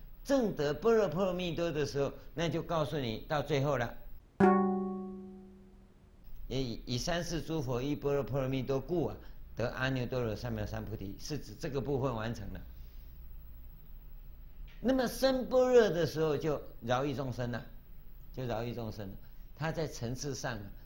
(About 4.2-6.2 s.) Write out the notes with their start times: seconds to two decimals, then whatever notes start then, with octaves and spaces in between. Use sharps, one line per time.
4.40 G3 F#4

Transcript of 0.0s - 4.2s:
正得般若波罗蜜多的时候，那就告诉你到最后了，